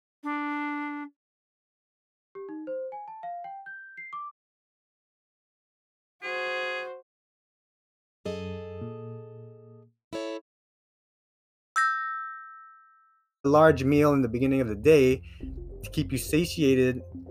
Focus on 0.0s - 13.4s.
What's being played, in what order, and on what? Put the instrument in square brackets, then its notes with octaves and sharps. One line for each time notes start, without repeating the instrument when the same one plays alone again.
[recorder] D4
[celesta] G4
D#4
C5
G#5
A5
F5
G5
G6
C7
D6
[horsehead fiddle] F#4 C5 [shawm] G#4
[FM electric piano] F#2 [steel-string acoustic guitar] G#4 A4 D#5
[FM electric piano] A#2
[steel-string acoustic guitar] E4 A4 C#5
[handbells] E6 G6 A#6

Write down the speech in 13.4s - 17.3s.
large meal in the beginning of the day to keep you satiated